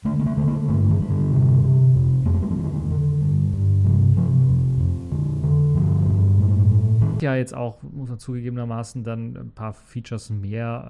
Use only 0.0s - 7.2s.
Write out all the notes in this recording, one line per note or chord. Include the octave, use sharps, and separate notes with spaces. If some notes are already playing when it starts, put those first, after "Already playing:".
D3 A3
A#3
A3
D3 A3
A#3
G2 A3
D#3
G2
D3
C3
C3
F2
F2 A#3
A3
G3
F3
D3 D#3
D3
G2
G2
C3 F3
C3 F3
F2
F2
D3
D3
G2 F3
G2
A2
A2
A2 D#3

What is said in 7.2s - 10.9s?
ja jetzt auch, muss man zugegebenermaßen, dann ein paar Features mehr